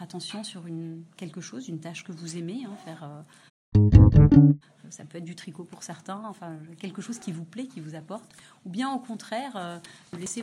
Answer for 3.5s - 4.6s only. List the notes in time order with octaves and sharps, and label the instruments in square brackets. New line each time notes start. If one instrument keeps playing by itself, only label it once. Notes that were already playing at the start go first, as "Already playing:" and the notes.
[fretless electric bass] G#2
A#1 F2 G#2 B2
E1 G#2 D3
D3 C#4 D4